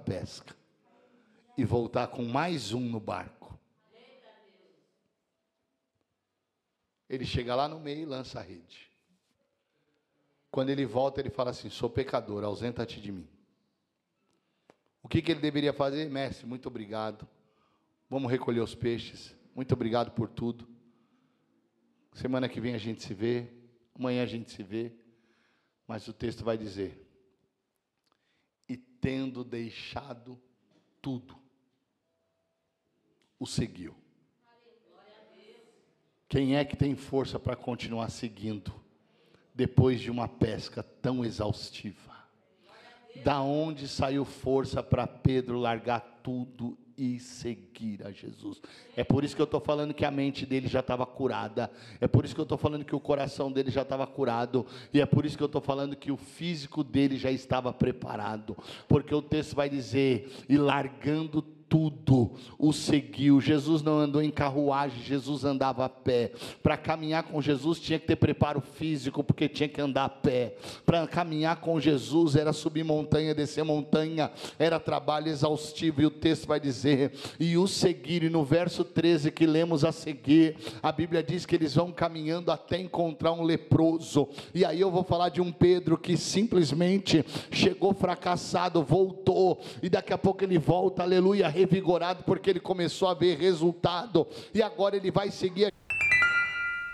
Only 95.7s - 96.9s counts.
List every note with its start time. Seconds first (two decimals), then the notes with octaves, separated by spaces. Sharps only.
95.90 E7
96.01 D7
96.12 B6
96.22 F6